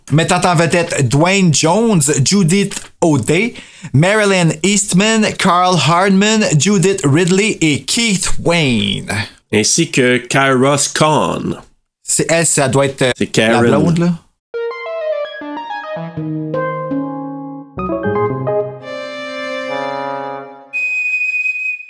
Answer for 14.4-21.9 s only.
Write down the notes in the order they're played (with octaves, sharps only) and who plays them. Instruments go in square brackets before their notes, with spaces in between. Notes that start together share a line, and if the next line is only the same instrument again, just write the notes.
[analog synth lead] A#4
C6
E5
D#5
D5
G#6
D4
A#5
G#5
D#5
E3
[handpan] D#3
C5
C#4
[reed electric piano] C2 F#3 D#6
E4 C#5
G#2 G3 G#4 G6
A#2 G#4 C6
C3
G#4 D#5
[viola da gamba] C4 C5 D5
[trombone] C#3
[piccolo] D#7